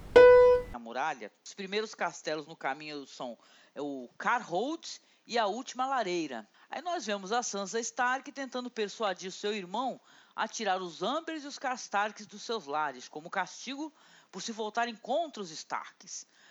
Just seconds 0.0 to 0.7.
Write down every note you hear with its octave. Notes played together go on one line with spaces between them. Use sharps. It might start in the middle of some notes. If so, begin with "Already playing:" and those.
B4